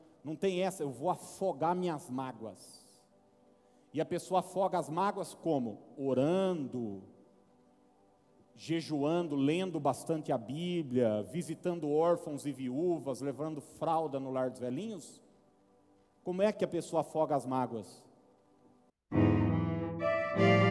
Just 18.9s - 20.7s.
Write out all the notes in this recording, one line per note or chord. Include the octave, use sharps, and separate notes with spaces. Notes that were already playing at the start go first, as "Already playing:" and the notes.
E2 G#2 D3 F#3 D#4
E3
D5 E5
A2 F3 G3 G4 D5 F5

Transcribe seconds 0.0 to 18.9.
não tem essa, eu vou afogar minhas mágoas. E a pessoa afoga as mágoas como? Orando, jejuando, lendo bastante a Bíblia, visitando órfãos e viúvas, levando fralda no lar dos velhinhos. Como é que a pessoa afoga as mágoas?